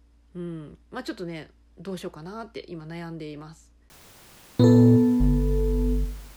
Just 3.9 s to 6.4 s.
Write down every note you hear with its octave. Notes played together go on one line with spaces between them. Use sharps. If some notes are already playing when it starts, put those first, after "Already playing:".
A#2 B3 A4
G1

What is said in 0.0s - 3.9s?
うんまあ、ちょっとねどうしようかなって今悩んでいます。